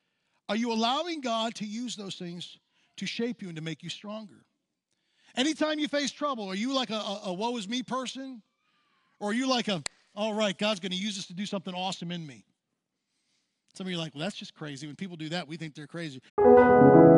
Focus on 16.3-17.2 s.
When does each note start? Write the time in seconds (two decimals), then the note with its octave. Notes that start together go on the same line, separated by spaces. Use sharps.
16.38 G#4
16.44 B3 B4
16.57 B3 B4
16.69 G#3 G#4
16.81 C#3 C#4
16.94 E3 E4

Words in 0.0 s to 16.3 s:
Are you allowing God to use those things to shape you and to make you stronger? Anytime you face trouble, are you like a, a, a woe is me person? Or are you like a, all right, God's going to use this to do something awesome in me? Some of you are like, well, that's just crazy. When people do that, we think they're crazy.